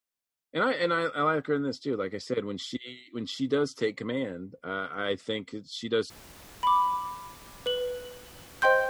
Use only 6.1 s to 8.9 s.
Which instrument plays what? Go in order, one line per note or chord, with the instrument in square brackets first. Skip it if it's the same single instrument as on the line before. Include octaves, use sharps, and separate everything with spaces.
[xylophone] B5 D6
B4 F#7
C5 D#5 G5 C6 G6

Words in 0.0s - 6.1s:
And I and I, I like her in this too. Like I said, when she when she does take command, uh, I think she does